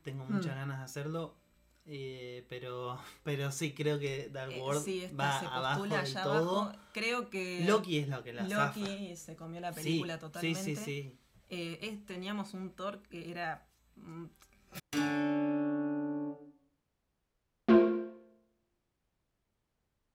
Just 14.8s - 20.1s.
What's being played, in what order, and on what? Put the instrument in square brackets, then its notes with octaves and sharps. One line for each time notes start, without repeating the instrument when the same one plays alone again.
[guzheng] D3 C#4
[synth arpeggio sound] A3 F4 A#4 C5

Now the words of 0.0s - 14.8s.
Tengo muchas Mm. ganas de hacerlo, eh, pero pero sí, creo que Dark Eh, World sí, esta va se abajo del allá todo. abajo. Creo que Loki es lo que la zafa. Loki se comió la película Sí, totalmente. Sí, sí, sí. Eh, es- teníamos un Thor que era mm,